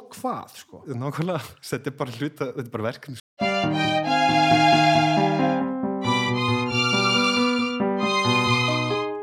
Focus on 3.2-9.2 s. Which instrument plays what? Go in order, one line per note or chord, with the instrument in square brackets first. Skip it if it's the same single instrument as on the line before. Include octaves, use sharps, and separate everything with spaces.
[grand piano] G3 [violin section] D5 F5
[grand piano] D#3
[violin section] D#5 G5
[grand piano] D#3
[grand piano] C4 [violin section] F5 G#5
[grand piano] D#3
D#3
D#3
D#3
G3
C4
C4
G3
[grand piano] B2 [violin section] B5 D6
[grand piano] B2
[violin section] C6 D#6
[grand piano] B2
[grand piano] B2 [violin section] D6 F6
[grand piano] G3
B3
B3
B3
G3
[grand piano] G3 [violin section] C6 D#6
[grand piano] B2
B2
D#4
G#4